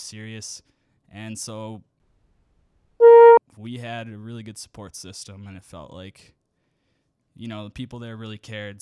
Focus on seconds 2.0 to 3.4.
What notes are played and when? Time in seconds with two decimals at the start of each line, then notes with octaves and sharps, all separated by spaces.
3.02 A#4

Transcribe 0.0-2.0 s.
serious. And so